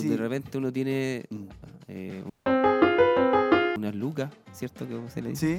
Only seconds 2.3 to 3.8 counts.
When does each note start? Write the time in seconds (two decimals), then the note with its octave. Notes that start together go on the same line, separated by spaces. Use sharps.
2.46 C4
2.64 G#4
2.82 F4
2.98 B4
3.17 C4
3.33 G#4
3.52 F4